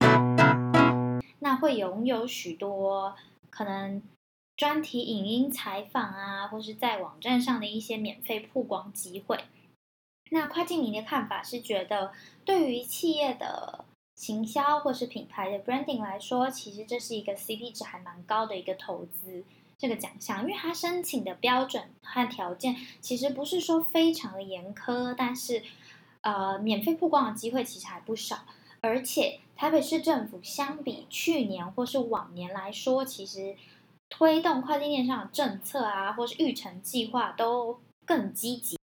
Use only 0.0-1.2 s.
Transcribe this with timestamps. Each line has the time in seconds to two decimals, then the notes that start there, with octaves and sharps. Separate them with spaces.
0.01 B2 D3 F#3 A3 E4
0.38 C#3 F#3 A3 E4
0.74 B2 G#3 C#4 E4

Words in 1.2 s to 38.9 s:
那会拥有许多可能专题影音采访啊，或是在网站上的一些免费曝光机会。那跨境民的看法是觉得，对于企业的。行销或是品牌的 branding 来说，其实这是一个 CP 值还蛮高的一个投资。这个奖项，因为它申请的标准和条件其实不是说非常的严苛，但是呃，免费曝光的机会其实还不少。而且台北市政府相比去年或是往年来说，其实推动跨境电商的政策啊，或是育成计划都更积极。